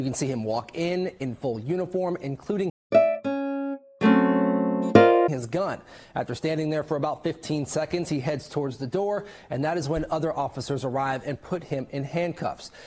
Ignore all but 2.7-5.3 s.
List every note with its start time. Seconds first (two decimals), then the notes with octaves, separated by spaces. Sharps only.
2.92 D5 E5
3.24 C#4
4.01 F#3 A3 C4 C#4
4.95 F4 A#4 C5 D5 D#5 F5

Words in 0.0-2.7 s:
can see him walk in in full uniform, including